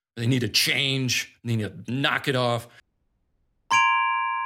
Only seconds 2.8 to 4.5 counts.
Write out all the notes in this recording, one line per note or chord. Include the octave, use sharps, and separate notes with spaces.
A#5 C6 G#6 D7 F7